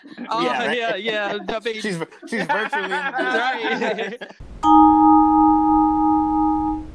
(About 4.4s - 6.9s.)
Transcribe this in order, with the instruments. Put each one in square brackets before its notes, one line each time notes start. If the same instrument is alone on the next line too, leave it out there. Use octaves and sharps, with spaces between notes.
[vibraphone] D#4 G#5 A#5 D#6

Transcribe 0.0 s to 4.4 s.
Oh yeah, right? yeah, yeah. I mean, she's she's virtually right.